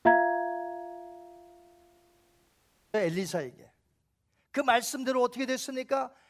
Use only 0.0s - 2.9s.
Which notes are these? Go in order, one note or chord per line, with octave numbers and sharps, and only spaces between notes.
F4 E5 F5 A#5 G#6